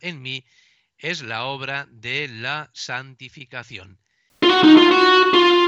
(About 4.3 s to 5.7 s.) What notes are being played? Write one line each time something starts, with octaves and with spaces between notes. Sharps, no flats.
F4
F#4
D#4
F4
F#4
F4